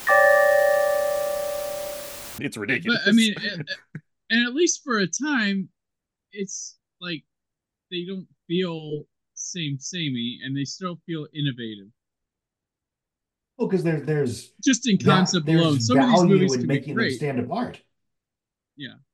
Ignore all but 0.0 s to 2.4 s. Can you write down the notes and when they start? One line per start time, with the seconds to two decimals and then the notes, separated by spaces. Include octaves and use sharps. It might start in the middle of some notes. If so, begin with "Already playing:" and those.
0.07 C#5 D5 G5 D6 A6 A#6